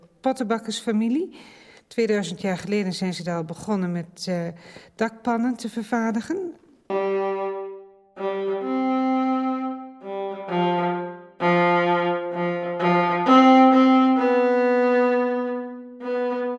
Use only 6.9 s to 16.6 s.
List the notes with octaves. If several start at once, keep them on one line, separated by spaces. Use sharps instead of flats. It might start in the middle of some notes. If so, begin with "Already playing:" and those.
Already playing: G3
G3
C4
G3
F3
F3
F3
F3
C4
C4
B3
B3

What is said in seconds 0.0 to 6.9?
pottenbakkersfamilie. 2000 jaar geleden zijn ze daar al begonnen met dakpannen te vervaardigen.